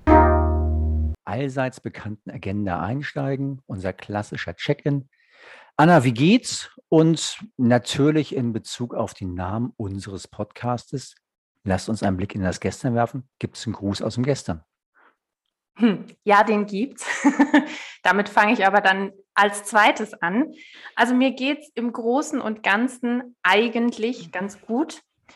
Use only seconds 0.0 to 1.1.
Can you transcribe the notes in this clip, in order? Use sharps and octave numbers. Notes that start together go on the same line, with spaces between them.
D#2 D#4 F4 G4